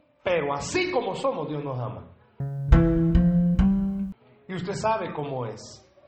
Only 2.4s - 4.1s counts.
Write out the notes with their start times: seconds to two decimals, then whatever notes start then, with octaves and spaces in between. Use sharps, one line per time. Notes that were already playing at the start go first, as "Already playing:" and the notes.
Already playing: C#3
2.72 E3
3.15 F3
3.59 G3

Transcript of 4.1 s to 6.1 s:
Y usted sabe cómo es.